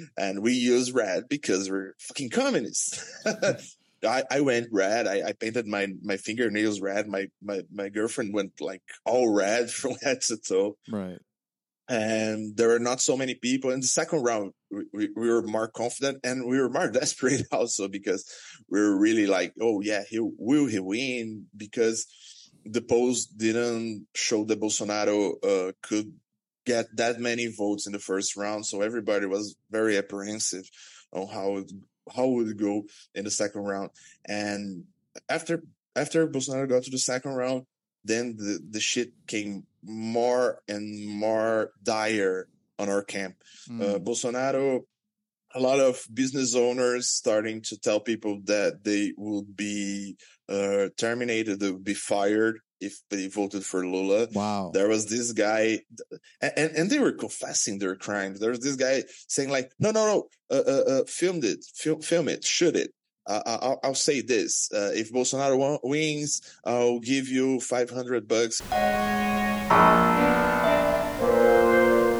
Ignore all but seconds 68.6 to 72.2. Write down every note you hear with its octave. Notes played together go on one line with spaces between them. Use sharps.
G#3 C#5 D#5 F#5
A#1 A5 A#5 C#6 E6
B3 D4
D4 E5
A#2 A#3 E4 B4 C5